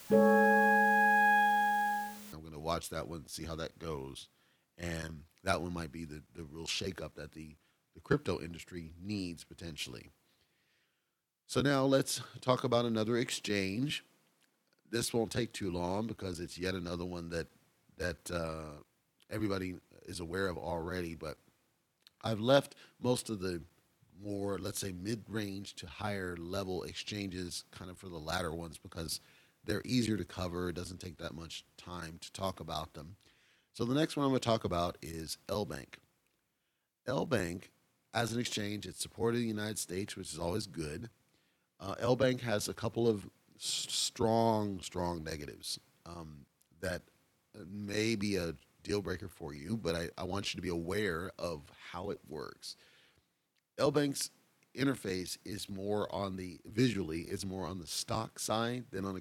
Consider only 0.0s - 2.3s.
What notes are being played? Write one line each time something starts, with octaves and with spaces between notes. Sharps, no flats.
G#3 A4 C#5 G#5